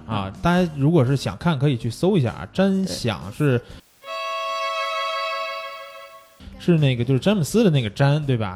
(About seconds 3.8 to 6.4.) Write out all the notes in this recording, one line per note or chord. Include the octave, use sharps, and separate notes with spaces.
C#5 E5